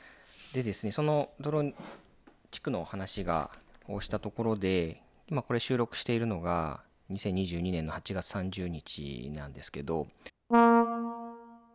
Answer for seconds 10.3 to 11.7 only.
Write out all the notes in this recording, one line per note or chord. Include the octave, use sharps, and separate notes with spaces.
A#3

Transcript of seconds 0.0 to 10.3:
でですねその泥地区の話が をしたところで今これ収録しているのが2022年の8月30日なんですけど